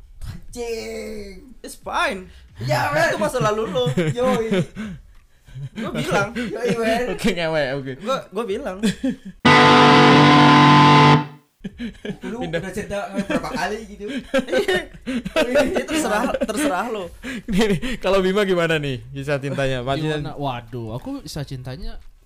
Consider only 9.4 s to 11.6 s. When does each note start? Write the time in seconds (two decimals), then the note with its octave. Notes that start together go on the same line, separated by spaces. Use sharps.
9.46 D3 B3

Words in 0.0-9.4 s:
Cing it's fine. Ya itu masa lalu lo yoi. Gue bilang yoi man Oke, ngewe, oke. gue gue bilang.